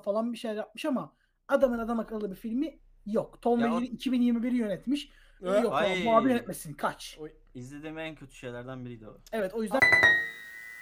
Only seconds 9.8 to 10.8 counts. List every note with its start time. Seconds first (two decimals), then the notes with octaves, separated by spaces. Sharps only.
9.82 B6
9.92 B6
10.03 A#6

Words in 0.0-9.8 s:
falan bir şeyler yapmış ama adamın adam akıllı bir filmi yok. Tom Ya ve o- Jerry 2021'i yönetmiş. Ee, yok ay. abi, bu abi yönetmesin kaç. Oy. İzlediğim en kötü şeylerden biriydi o. Evet o yüzden